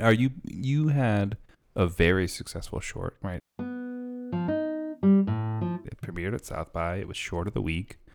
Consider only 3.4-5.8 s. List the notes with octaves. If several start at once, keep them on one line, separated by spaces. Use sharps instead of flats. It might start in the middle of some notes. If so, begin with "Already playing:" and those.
B3
F3
D#4
G3
A2
F3